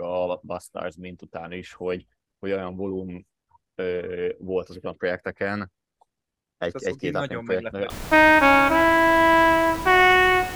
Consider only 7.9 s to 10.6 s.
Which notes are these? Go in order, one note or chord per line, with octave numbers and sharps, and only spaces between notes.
D#4
C#4
E4
F#4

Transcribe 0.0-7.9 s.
a Bastards mint után is, hogy, hogy olyan volum ö, volt azokon a projekteken, egy, Az egy-két nagyon projekt, meglepett.